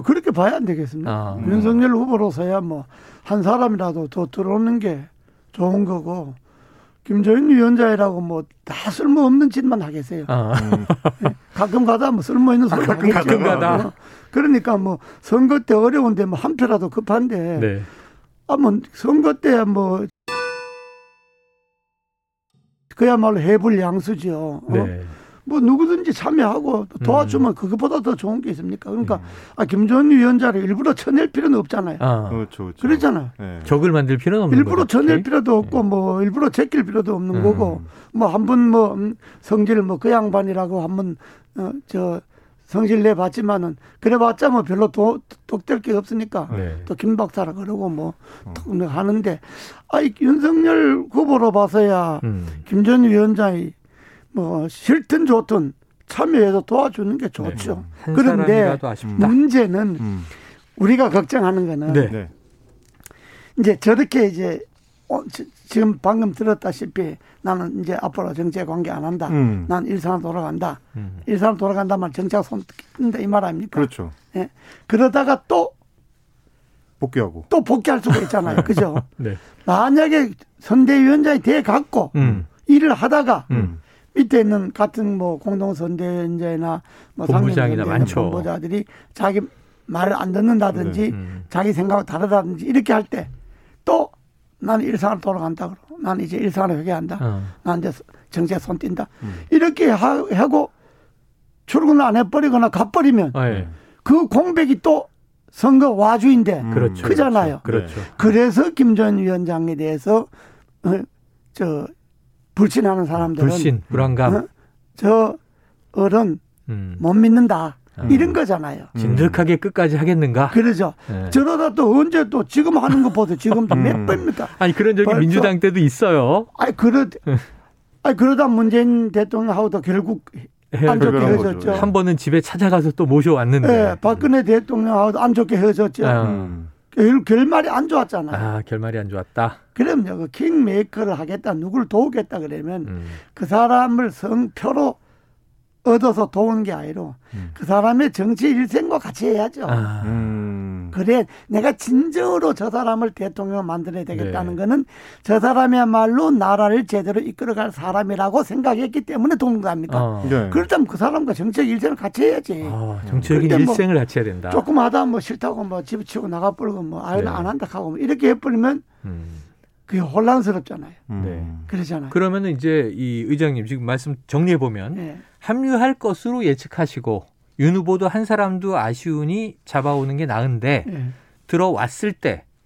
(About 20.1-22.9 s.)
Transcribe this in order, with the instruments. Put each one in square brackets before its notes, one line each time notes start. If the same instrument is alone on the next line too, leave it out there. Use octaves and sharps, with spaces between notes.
[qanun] B4 [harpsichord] A5 [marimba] D6 F#6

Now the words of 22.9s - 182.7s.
그야말로 해불 양수죠. 어? 네. 뭐 누구든지 참여하고 도와주면 그것보다 더 좋은 게 있습니까? 그러니까 아 김정은 위원장을 일부러 쳐낼 필요는 없잖아요. 아. 그렇죠, 그렇죠. 그러잖아요. 네. 적을 만들 필요는 없는 일부러 거죠. 쳐낼 필요도 없고 뭐 일부러 제낄 필요도 없는 음. 거고 뭐한 번뭐 음, 성질 뭐그 양반이라고 한번 어, 저 성질 내 봤지만은 그래 봤자 뭐 별로 도, 독될 게 없으니까 네. 또김 박사라 그러고 뭐또 하는데 아이 윤석열 후보로 봐서야 음. 김전 위원장이 뭐 싫든 좋든 참여해서 도와주는 게 좋죠. 한 그런데 사람이라도 아쉽다. 문제는 음. 우리가 걱정하는 거는 네. 네. 이제 저렇게 이제 어, 지- 지금 방금 들었다시피 나는 이제 앞으로 정치에 관계 안 한다. 음. 난 일산으로 돌아간다. 음. 일산으로 돌아간다만 정치학 손 낀다 이말 아닙니까? 그렇죠. 예. 그러다가 또, 복귀하고. 또 복귀할 수가 있잖아요. 그죠? 네. 만약에 선대위원장이 돼 갖고 음. 일을 하다가 음. 밑에 있는 같은 뭐 공동 선대위원장이나 뭐 상임위원장이나 많죠. 본부자들이 자기 말을 안 듣는다든지 네. 음. 자기 생각과 다르다든지 이렇게 할때또 나는 일상으로 돌아간다 그러고 나는 이제 일상으로 회개한다. 어. 난 이제 정치에 손 띈다. 음. 이렇게 하, 하고 출근을 안 해버리거나 가버리면 아, 예. 그 공백이 또 선거 와주인데 그렇죠. 크잖아요. 그렇죠. 그래서 김전 위원장에 대해서 어, 저 불신하는 사람들은 불신, 불안감. 어, 저 어른 음. 못 믿는다 음. 이런 거잖아요. 진득하게 끝까지 하겠는가? 그러죠. 네. 저러다 또 언제 또 지금 하는 거 보세요. 지금 몇 음. 번입니까? 아니 그런 적이 벌써- 민주당 때도 있어요. 아니 그러 아니 그러다 문재인 대통령하고도 결국 안 좋게. 헤어졌죠. 한 번은 집에 찾아가서 또 모셔왔는데. 예, 박근혜 대통령하고도 안 좋게 헤어졌죠. 아. 음. 결, 결말이 안 좋았잖아요. 아 결말이 안 좋았다. 그럼요. 그 킹메이커를 하겠다, 누굴 도우겠다 그러면 음. 그 사람을 성표로 얻어서 도우는 게 아니로 음. 그 사람의 정치 일생과 같이 해야죠. 아. 음. 그래 내가 진정으로 저 사람을 대통령 만들어야 되겠다는 네. 거는 저 사람이야말로 나라를 제대로 이끌어갈 사람이라고 생각했기 때문에 겁니다. 어. 네. 그렇다면 그 사람과 정책 일생을 같이 해야지. 아, 정치적인 뭐 일생을 같이 해야 된다. 조금 하다 뭐 싫다고 뭐 집치고 나가버리고 뭐 아유 네. 안 한다 하고 뭐 이렇게 해버리면 음. 그게 혼란스럽잖아요. 음. 네. 그러잖아요. 그러면은 이제 이 의장님 지금 말씀 정리해 보면 예. 합류할 것으로 예측하시고 윤 후보도 한 사람도 아쉬우니 잡아오는 게 나은데 예. 들어왔을 때